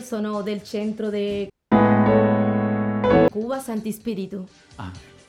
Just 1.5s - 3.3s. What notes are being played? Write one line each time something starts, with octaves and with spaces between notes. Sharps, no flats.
A2 G#3 B3 G#4 B4
A4 C#5
B4
E3 B3 A4 C#5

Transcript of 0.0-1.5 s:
sono del centro di